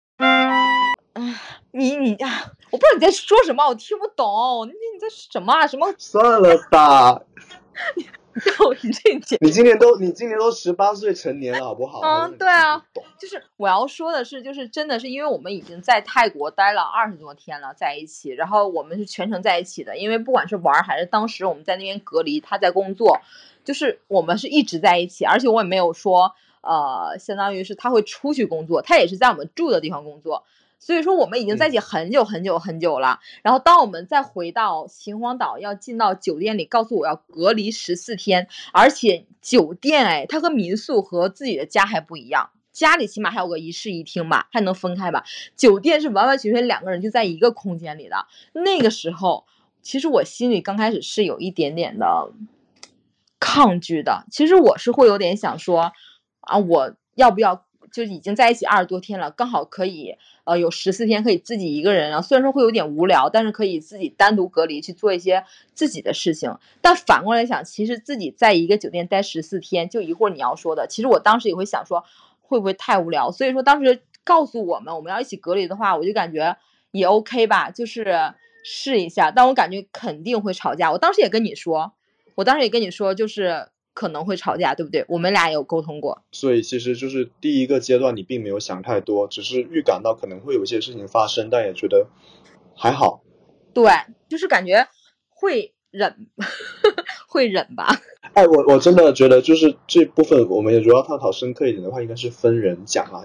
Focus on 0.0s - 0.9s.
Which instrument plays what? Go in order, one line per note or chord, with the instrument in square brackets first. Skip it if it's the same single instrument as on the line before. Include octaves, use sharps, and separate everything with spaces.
[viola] C4 F5
B5